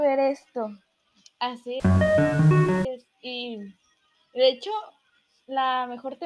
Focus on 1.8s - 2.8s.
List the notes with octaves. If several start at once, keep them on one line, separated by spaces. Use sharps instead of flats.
F#2
D#5
D3
D#3
F#4
F#3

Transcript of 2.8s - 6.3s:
es. Y de hecho, la mejor